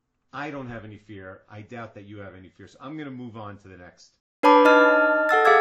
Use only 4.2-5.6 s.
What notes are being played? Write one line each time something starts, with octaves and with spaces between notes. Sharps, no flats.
D4 B4 C#5 A5 B5 D6
D#4 D#5 A5 F6
A4 F#5 E6 A6
G#4 F5 D6 E6 G#6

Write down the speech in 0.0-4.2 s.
I don't have any fear. I doubt that you have any fear. So I'm going to move on to the next.